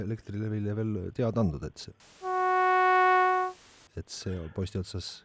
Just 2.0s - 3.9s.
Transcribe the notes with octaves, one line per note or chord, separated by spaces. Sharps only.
F#4